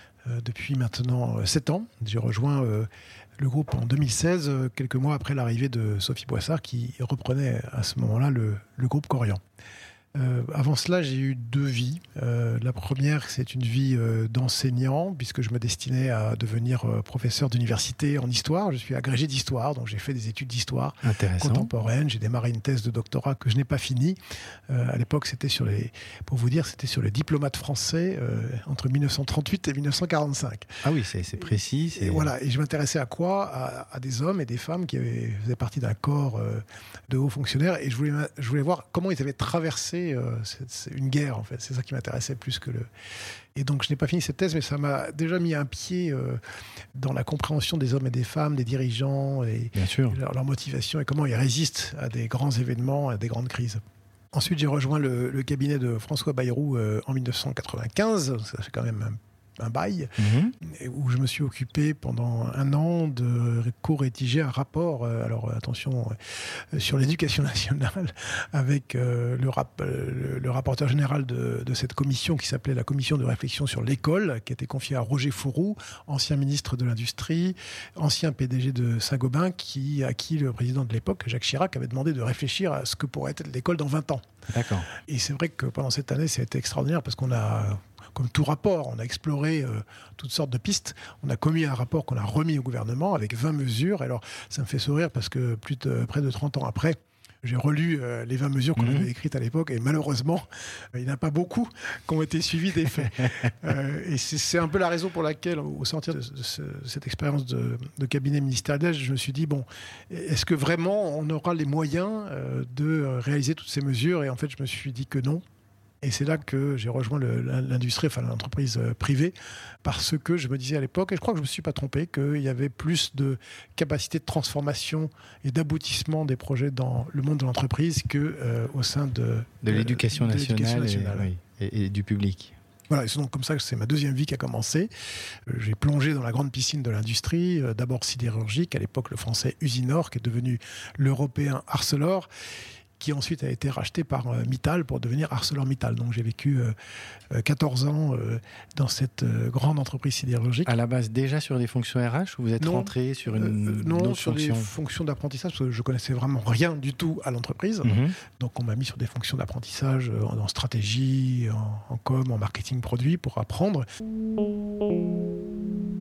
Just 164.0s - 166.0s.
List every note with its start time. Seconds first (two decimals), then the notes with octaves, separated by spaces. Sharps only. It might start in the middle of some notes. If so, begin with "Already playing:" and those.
Already playing: A3
164.38 G#3
164.81 G#3
164.90 F3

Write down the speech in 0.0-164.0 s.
depuis maintenant 7 ans. J'ai rejoint le groupe en 2016, quelques mois après l'arrivée de Sophie Boissard qui reprenait à ce moment-là le, le groupe Corian. Euh, avant cela, j'ai eu deux vies. Euh, la première, c'est une vie euh, d'enseignant, puisque je me destinais à devenir professeur d'université en histoire. Je suis agrégé d'histoire, donc j'ai fait des études d'histoire contemporaine. J'ai démarré une thèse de doctorat que je n'ai pas finie. À l'époque, c'était sur les, pour vous dire, c'était sur les diplomates français entre 1938 et 1945. Ah oui, c'est précis. Et voilà. Et je m'intéressais à quoi? À, à, des hommes et des femmes qui avaient, faisaient partie d'un corps de hauts fonctionnaires, et je voulais, je voulais voir comment ils avaient traversé euh, c'est une guerre, en fait. C'est ça qui m'intéressait plus que le. Et donc, je n'ai pas fini cette thèse, mais ça m'a déjà mis un pied euh, dans la compréhension des hommes et des femmes, des dirigeants, et, Leur, motivation et comment ils résistent à des grands événements, à des grandes crises. Ensuite, j'ai rejoint le, cabinet de François Bayrou euh, en 1995. Ça fait quand même un un bail, mhm. où je me suis occupé pendant un an de co-rédiger un rapport, euh, alors attention, euh, sur l'éducation nationale, avec euh, le, rap, le, rapporteur général de, de cette commission qui s'appelait la commission de réflexion sur l'école, qui était confiée à Roger Fourou, ancien ministre de l'Industrie, ancien PDG de Saint-Gobain, qui, à qui le président de l'époque, Jacques Chirac, avait demandé de réfléchir à ce que pourrait être l'école dans 20 ans. D'accord. Et c'est vrai que pendant cette année, ça a été extraordinaire parce qu'on a comme tout rapport, on a exploré euh, toutes sortes de pistes. On a commis un rapport qu'on a remis au gouvernement avec 20 mesures. Alors, ça me fait sourire parce que plus de, près de 30 ans après, j'ai relu euh, les 20 mesures qu'on Mhm. avait écrites à l'époque et malheureusement, euh, il n'y en a pas beaucoup qui ont été suivis des faits. Euh, et c'est un peu la raison pour laquelle, au sortir de, de ce- cette expérience de, de cabinet ministériel, je me suis dit, bon, est-ce que vraiment on aura les moyens euh, de réaliser toutes ces mesures? Et en fait, je me suis dit que non. Et c'est là que j'ai rejoint l'industrie, enfin l'entreprise euh, privée, parce que je me disais à l'époque, et je crois que je ne me suis pas trompé, qu'il y avait plus de capacité de transformation et d'aboutissement des projets dans le monde de l'entreprise que euh, au sein de, De l'éducation nationale, et- oui, et, et du public. voilà, et c'est donc comme ça que c'est ma deuxième vie qui a commencé. Euh, J'ai plongé dans la grande piscine de l'industrie, d'abord sidérurgique, à l'époque le français Usinor, qui est devenu l'européen Arcelor, qui ensuite a été racheté par euh, Mittal pour devenir ArcelorMittal. Donc j'ai vécu euh, euh, 14 ans euh, dans cette euh, grande entreprise sidérurgique. À la base, déjà sur des fonctions RH ou vous êtes Non. rentré sur une, Euh, une non, autre sur fonction des fonctions d'apprentissage, parce que je connaissais vraiment rien du tout à l'entreprise. Mhm. Donc on m'a mis sur des fonctions d'apprentissage euh, en, en stratégie, en, en com, en marketing produit pour apprendre.